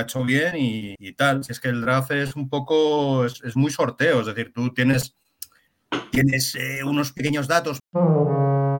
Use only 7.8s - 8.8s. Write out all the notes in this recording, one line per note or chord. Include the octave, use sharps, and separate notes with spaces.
F3
E3
D#3
D3
C#3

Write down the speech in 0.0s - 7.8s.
ha hecho bien y, tal. Si es que el draft es un poco, es, muy sorteo, es decir, tú tienes, tienes eh, unos pequeños datos